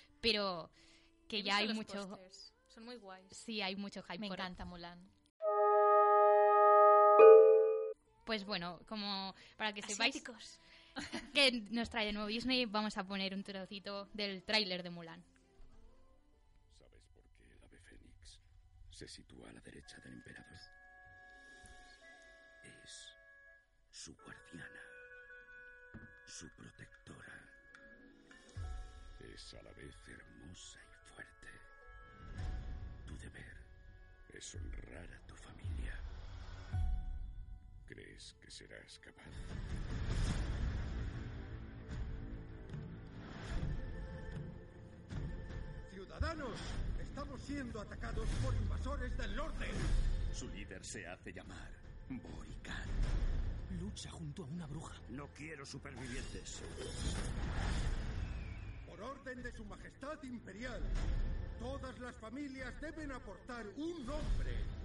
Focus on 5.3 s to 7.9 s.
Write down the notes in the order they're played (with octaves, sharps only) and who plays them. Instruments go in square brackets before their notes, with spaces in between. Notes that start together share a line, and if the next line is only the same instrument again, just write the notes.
[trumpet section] G#4 D#5
[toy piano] A4 C5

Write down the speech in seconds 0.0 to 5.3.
pero que He ya hay mucho... Son muy guays. Sí, hay mucho hype Me por, encanta Mulan.